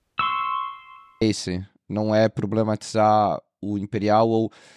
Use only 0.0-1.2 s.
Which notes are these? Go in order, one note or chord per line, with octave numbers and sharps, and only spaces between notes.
C6 C#6 E6